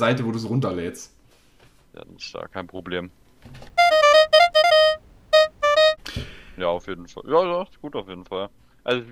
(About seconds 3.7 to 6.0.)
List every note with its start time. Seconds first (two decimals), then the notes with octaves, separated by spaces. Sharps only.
3.78 F5
3.91 D#5
4.02 D5
4.14 D#5
4.33 D#5
4.40 F5
4.55 D#5
4.64 F5
4.71 D#5
5.33 D#5
5.63 D5
5.76 D#5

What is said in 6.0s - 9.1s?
Ja, auf jeden Fall. Ja, ja, ist gut auf jeden Fall. Also